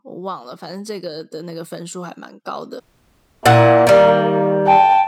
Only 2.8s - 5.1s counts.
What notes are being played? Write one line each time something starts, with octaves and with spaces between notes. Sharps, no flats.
A#2 A#3 E4 F#5
D#3 G3
G5 A5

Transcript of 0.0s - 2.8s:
我忘了，反正这个的那个分数还蛮高的。